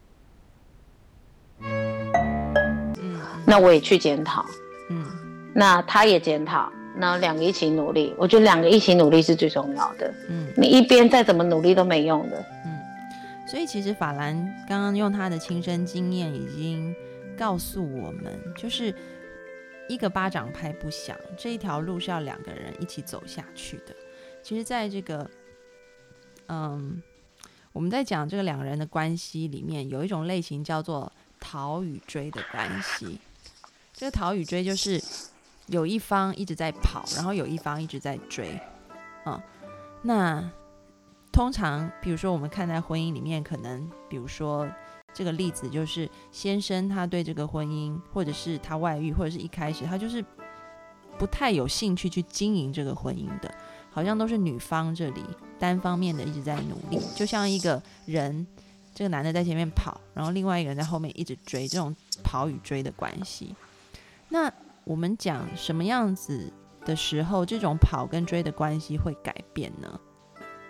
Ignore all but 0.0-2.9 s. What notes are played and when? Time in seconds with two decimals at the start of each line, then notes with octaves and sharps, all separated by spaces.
1.60 A2 C#5
2.14 D2 F5
2.56 D5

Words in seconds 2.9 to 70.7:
嗯，那我也去检讨。嗯，那他也检讨，那两个一起努力，我觉得两个一起努力是最重要的。嗯，你一边再怎么努力都没用的。所以其实法兰刚刚用他的亲身经验已经告诉我们，就是。一个巴掌拍不响，这一条路是要两个人一起走下去的。其实，在这个，嗯，我们在讲这个两个人的关系里面，有一种类型叫做逃与追的关系。这个逃与追就是有一方一直在跑，然后有一方一直在追。嗯，那通常，比如说我们看在婚姻里面，可能比如说。这个例子就是先生他对这个婚姻，或者是他外遇，或者是一开始他就是不太有兴趣去经营这个婚姻的，好像都是女方这里单方面的一直在努力，就像一个人，这个男的在前面跑，然后另外一个人在后面一直追，这种跑与追的关系。那我们讲什么样子的时候，这种跑跟追的关系会改变呢？